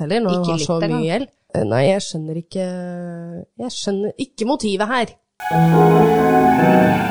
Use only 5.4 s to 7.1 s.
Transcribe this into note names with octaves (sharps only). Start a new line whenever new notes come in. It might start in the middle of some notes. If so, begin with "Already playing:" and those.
Already playing: F#5 G#5
E3 F#5 G#5
G#3 C#4 F4 A#4
A3
C4 D#4 F#4
C3 G5 A5
D#3 F#3 B3 D#4
A2 F5 G5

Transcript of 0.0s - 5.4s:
heller, når Ikke han har så mye gjeld. Eh, Nei, jeg skjønner ikke Jeg skjønner ikke motivet her.